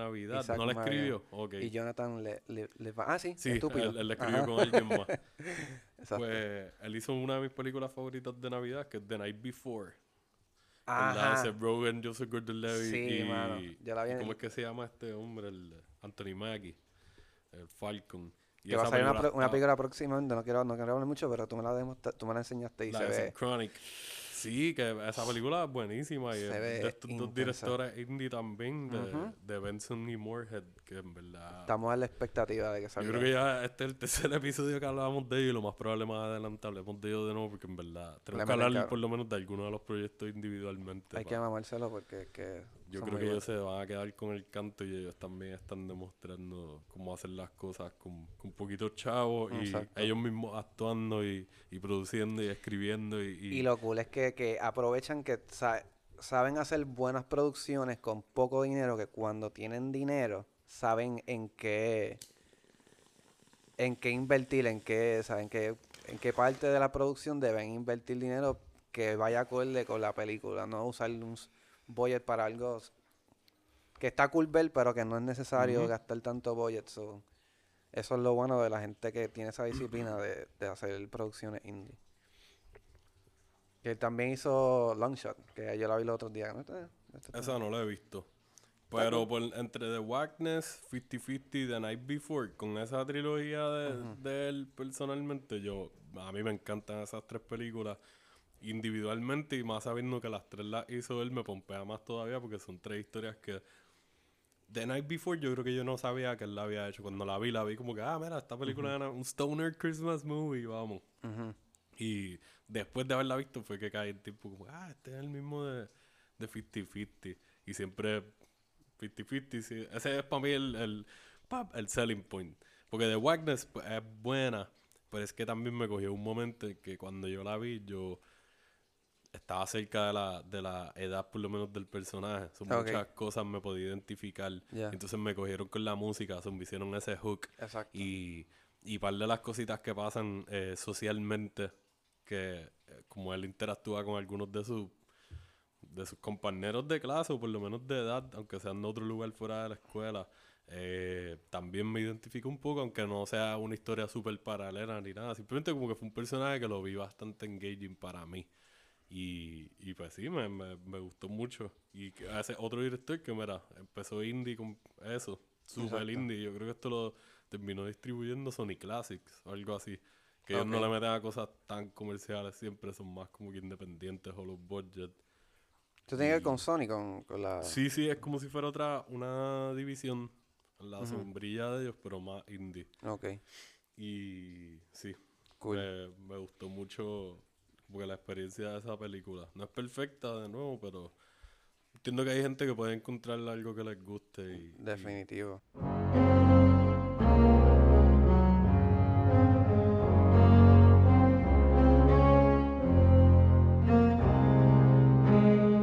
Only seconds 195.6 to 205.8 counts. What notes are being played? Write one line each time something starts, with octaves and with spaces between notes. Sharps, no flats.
F#1 F#2 C#3
C4
C#2 C3 A#3
G#3
F#3
G#1 F#2 C#3
C4
G#3
F#1 F#2 C#3
A#3
C4
C#2 C#3
C4
C#4
F1 F2 C3 C4
A#3
C2 C3 G#3
G#3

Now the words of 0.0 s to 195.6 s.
Navidad. Isaac ¿No la escribió? Ok. Y Jonathan le, le, le va- Ah, sí, Sí, estúpido. él, él la escribió Ajá. con alguien más. Exacto. Pues él hizo una de mis películas favoritas de Navidad, que es The Night Before. Ajá. Seth Rogen, Joseph Gordon-Levitt Sí, y... mano. Yo la vi en- ¿Cómo es que se llama este hombre? El Anthony Mackie. El Falcon. Y Que va a salir una, una película próximamente, no quiero, no quiero hablar mucho, pero tú me la, tú me la enseñaste y La se ve... Synchronic. Sí, que esa película es buenísima. Y Se es ve de estos dos directores indie también, de, de Benson y Moorhead, que en verdad... Estamos a la expectativa de que Yo salga. creo que ya este es el tercer episodio que hablábamos de ellos y lo más probable más adelante hablemos de ellos de nuevo porque en verdad tenemos Le que hablar por lo menos de algunos de los proyectos individualmente. Hay pa- que mamárselo porque es que Yo son creo que ellos se van a quedar con el canto y ellos también están demostrando cómo hacer las cosas con, con poquitos chavos y ellos mismos actuando y, y produciendo y escribiendo y, y- Y lo cool es que, que aprovechan que sa- saben hacer buenas producciones con poco dinero, que cuando tienen dinero saben en qué en qué invertir, en qué, saben qué, en qué parte de la producción deben invertir dinero que vaya acorde con la película, no usar un budget para algo que está cool ver, pero que no es necesario gastar tanto budget. so, eso es lo bueno de la gente que tiene esa disciplina de, de hacer producciones indie. Que él también hizo Longshot, que yo la vi los otros días. ¿no? Este- este- Esa no la he visto. Pero por, entre The Wackness, 50-50 The Night Before, con esa trilogía de, de él personalmente, yo a mí me encantan esas tres películas individualmente y más sabiendo que las tres las hizo él me pompea más todavía porque son tres historias que The Night Before yo creo que yo no sabía que él la había hecho. Cuando la vi, la vi como que, ah, mira, esta película era un Stoner Christmas movie, vamos. Ujú. Y después de haberla visto fue que caí el tipo como, ah, este es el mismo de, de 50-50. Y siempre 50-50, sí. Ese es para mí el, el, el selling point. Porque The pues, es buena, pero es que también me cogió un momento en que cuando yo la vi, yo estaba cerca de la, de la edad por lo menos del personaje. Son muchas cosas me podía identificar. Entonces me cogieron con la música, se me hicieron ese hook. Exacto. Y, y par de las cositas que pasan eh, socialmente, que eh, como él interactúa con algunos de sus de sus compañeros de clase, o por lo menos de edad, aunque sean de otro lugar fuera de la escuela, eh, también me identifico un poco, aunque no sea una historia súper paralela ni nada. Simplemente como que fue un personaje que lo vi bastante engaging para mí. Y, y pues sí, me, me, me gustó mucho. Y ese otro director que, mira, empezó indie con eso, super Exacto. indie. Yo creo que esto lo terminó distribuyendo Sony Classics o algo así. Que ellos no le meten a cosas tan comerciales siempre, son más como que independientes o los budget. Esto tiene que ver con Sony, con, con la... Sí, sí, es como si fuera otra, una división, la sombrilla de ellos, pero más indie. Ok. Y sí, Cool. me, me gustó mucho porque la experiencia de esa película. No es perfecta de nuevo, pero entiendo que hay gente que puede encontrar algo que les guste. Y, Definitivo.